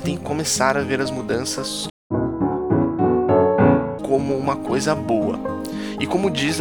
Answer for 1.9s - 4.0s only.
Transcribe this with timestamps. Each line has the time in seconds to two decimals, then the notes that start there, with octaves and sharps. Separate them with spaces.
2.10 C#2 B2 E4
2.40 D2 D3 F#4
2.70 E2 C#3 E3 E4
2.99 E2 D3 F#4
3.28 F#2 D3 A4 C#5
3.58 E2 C#3 E3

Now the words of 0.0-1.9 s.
tem que começar a ver as mudanças